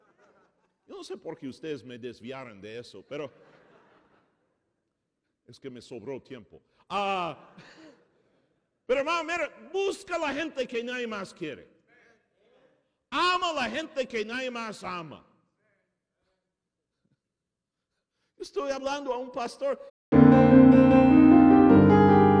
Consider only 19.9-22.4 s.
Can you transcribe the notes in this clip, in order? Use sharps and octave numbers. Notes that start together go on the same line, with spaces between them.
F2 D3 A#3
C4
C4
C4
C4
D#4
F4
G4
G2 A#4
D3
G#4
G4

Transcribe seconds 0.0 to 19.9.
Yo no sé por qué ustedes me desviaron de eso, pero es que me sobró tiempo. Ah, pero hermano, mira, busca la gente que nadie más quiere. Ama a la gente que nadie más ama. Estoy hablando a un pastor.